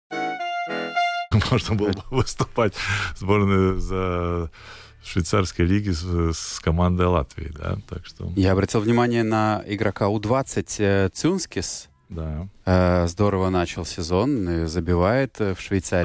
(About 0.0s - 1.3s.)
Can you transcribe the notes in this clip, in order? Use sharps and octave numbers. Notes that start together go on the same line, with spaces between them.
D#3 G#3 C#4 E4 F#5
F5
E3 G#3 B3 D4 F5
F5